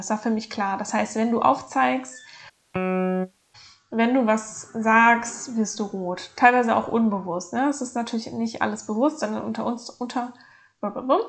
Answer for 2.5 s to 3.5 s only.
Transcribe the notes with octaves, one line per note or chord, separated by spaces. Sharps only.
F#3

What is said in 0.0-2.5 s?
Das war für mich klar. Das heißt, wenn du aufzeigst,